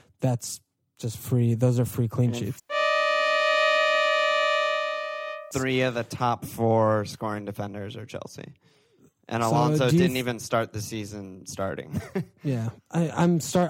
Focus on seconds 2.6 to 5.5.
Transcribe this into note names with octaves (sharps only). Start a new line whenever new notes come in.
D5 D#5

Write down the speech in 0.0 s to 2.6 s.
that's just free. Those are free clean And sheets.